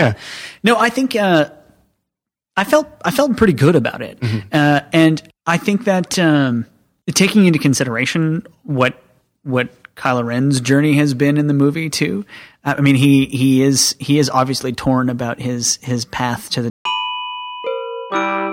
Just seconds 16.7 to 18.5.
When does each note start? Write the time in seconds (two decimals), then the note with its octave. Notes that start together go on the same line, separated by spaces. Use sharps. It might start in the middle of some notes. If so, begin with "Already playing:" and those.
16.85 A5 B5 D6 D#7 F#7
17.64 A#4 C5
18.12 G3 E4 G4 D6 E6 D7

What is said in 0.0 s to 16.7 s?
yeah. No, I think uh, I felt I felt pretty good about it, mm-hmm. uh, and I think that um, taking into consideration what what Kylo Ren's journey has been in the movie too. I mean, he he is he is obviously torn about his his path to the